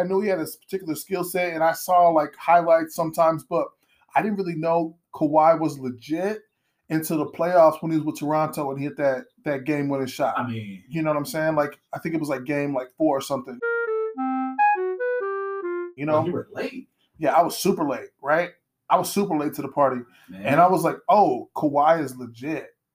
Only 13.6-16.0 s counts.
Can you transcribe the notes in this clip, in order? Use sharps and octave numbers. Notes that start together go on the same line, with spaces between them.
A#4
A4
C4
G#5
F#4
B4
G4
F4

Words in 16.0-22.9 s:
You know? you were late, Yeah, I was super late, right? I was super late to the party, man. and I was like, "Oh, Kawhi is legit.